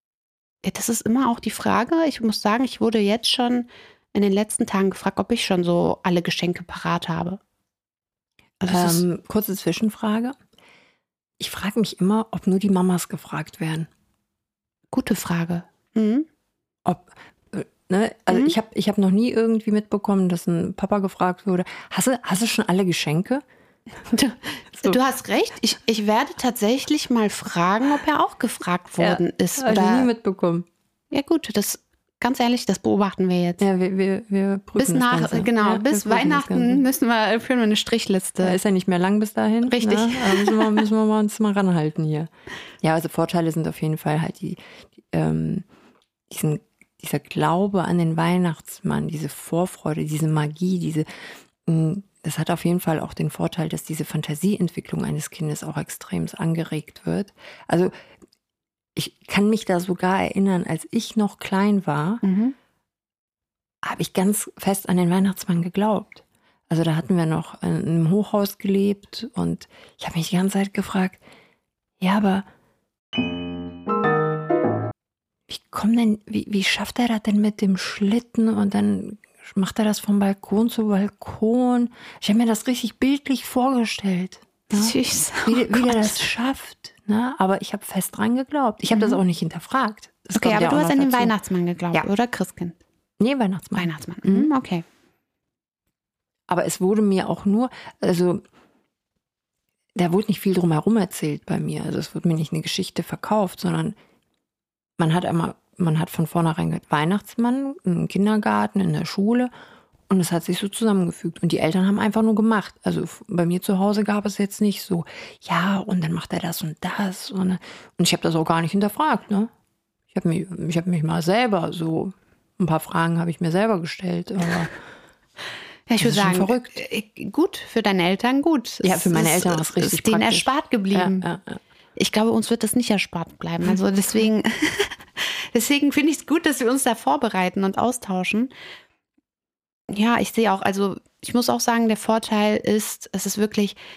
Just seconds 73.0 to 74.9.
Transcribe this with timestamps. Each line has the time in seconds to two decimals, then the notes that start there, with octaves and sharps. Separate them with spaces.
73.13 F2 D#7 F#7
73.86 G#3 A#4 C6 E6
74.04 D#3 A#4 F#5 D#6 A6
74.49 D#4 F4 B4 F5
74.64 A1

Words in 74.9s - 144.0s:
wie kommt denn, wie, wie schafft er das denn mit dem Schlitten und dann macht er das vom Balkon zu Balkon? Ich habe mir das richtig bildlich vorgestellt. Ne? Süß. Wie, wie oh er das schafft. Ne? Aber ich habe fest dran geglaubt. Ich habe mhm. das auch nicht hinterfragt. Das okay, aber ja du hast an den Weihnachtsmann geglaubt, ja. oder Christkind? Nee, Weihnachtsmann. Weihnachtsmann, mhm, okay. Aber es wurde mir auch nur, also da wurde nicht viel drumherum erzählt bei mir. Also es wurde mir nicht eine Geschichte verkauft, sondern man hat einmal, man hat von vornherein gehört, Weihnachtsmann im Kindergarten, in der Schule und es hat sich so zusammengefügt. Und die Eltern haben einfach nur gemacht. Also bei mir zu Hause gab es jetzt nicht so, ja, und dann macht er das und das. Und, und ich habe das auch gar nicht hinterfragt. Ne? Ich habe mich, ich hab mich mal selber so, ein paar Fragen habe ich mir selber gestellt. Aber ja, ich würde sagen, verrückt. Äh, gut, für deine Eltern gut. Ja, für meine Eltern war es richtig ist denen erspart geblieben. Ja, ja, ja. Ich glaube, uns wird das nicht erspart bleiben. Also deswegen, deswegen finde ich es gut, dass wir uns da vorbereiten und austauschen. Ja, ich sehe auch, also ich muss auch sagen, der Vorteil ist, es ist wirklich